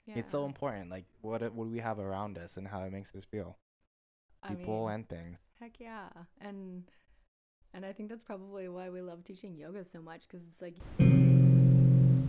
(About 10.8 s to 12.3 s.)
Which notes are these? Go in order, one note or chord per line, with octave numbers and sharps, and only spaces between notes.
C3 D#3 F3 F#3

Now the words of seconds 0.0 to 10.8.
Yeah. It's so important. Like what what do we have around us and how it makes us feel, I people mean, and things. Heck yeah. And and I think that's probably why we love teaching yoga so much because it's like